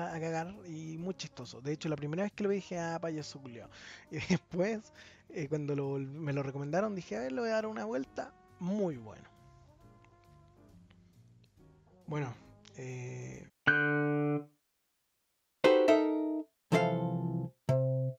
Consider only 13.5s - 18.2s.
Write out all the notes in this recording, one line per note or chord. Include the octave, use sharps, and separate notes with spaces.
D3 F#6 G6
D#4 F#4 G4 A4 B4 C5
D#4 A4 A#4 E5
C2 E3 F3 A4 D5 F5
C3